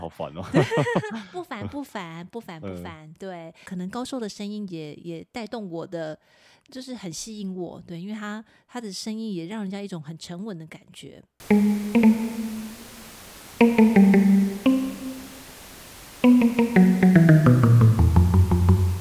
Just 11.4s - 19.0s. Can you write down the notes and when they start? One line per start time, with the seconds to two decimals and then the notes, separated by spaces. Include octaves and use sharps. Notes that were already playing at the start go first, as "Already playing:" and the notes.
11.50 G#3
11.95 A#3
12.03 A3
13.61 A#3
13.78 A3
13.96 G3
14.14 G3
14.66 C4
16.24 B3
16.41 A#3
16.59 A#3
16.76 F#3
17.03 F#3
17.16 E3
17.29 D#3
17.46 B2
17.63 A#2
17.81 A2
17.99 E2
18.16 F2
18.34 F#2
18.51 F2
18.69 F#2